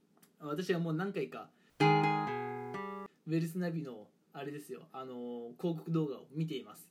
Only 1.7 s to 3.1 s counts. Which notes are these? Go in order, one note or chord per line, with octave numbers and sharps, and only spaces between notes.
D#3 G#3 G#4
G#4
B2
G3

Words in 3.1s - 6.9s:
ウェルスナビのあれですよ。あの広告動画を見ています。